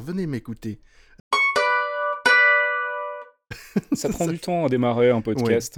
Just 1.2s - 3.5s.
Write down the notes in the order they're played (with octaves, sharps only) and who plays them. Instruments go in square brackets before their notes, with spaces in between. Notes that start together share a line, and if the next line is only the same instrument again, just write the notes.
[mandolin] C#6
B4 D5
B4 D5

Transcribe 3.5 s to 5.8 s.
Ça prend du temps à démarrer un podcast.